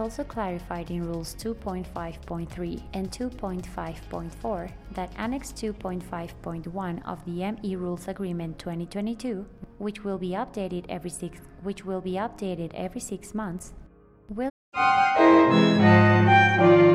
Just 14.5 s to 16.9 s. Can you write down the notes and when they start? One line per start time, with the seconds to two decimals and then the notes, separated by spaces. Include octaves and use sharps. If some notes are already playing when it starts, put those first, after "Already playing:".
14.74 F#5 G5 C6 D#6 F6
15.15 E4 G#4 A#4 C5 D#5 E5
15.48 C3 E3 G#3 E6 G#6
15.79 G#2 F3 D#5 F#5 A5
16.23 F#4 G5
16.57 D#3 F3 F4 D5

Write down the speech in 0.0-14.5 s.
also clarified in Rules 2.5.3 and 2.5.4 that Annex 2.5.1 of the ME Rules Agreement 2022, which will be updated every six, which will be updated every six months, will